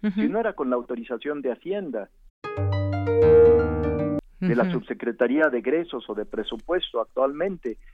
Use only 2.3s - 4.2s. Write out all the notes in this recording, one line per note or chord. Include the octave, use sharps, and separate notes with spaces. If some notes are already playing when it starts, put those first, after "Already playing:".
G#4
G2
B5
F5
A#4
D#2
B3
F6
D4
G3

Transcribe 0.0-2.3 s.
si no era con la autorización de Hacienda,